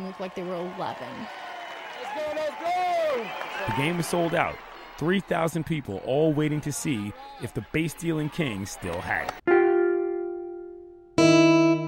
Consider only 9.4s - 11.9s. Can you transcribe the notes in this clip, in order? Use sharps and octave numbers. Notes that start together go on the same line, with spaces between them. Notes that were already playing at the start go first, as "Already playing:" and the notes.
F4 G4
D#3 E4